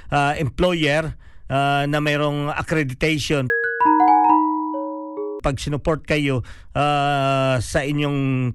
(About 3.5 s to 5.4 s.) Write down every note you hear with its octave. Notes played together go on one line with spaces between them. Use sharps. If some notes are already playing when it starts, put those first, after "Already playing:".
Already playing: A#4 G#6
F#6
B5
D#4 A#5
F#5
G#5
A#5
D#4 B5
C#5
G#4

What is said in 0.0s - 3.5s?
uh, employer uh, na mayroong accreditation